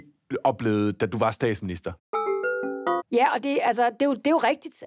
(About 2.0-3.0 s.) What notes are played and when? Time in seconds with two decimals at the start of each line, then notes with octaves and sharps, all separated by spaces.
2.13 A4 G#5 E6
2.26 G4 A4
2.43 B4
2.63 C#4
2.87 F4 C5 F5 C#6 D#6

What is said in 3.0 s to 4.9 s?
Ja, og det, altså, det, er jo, det er jo rigtigt.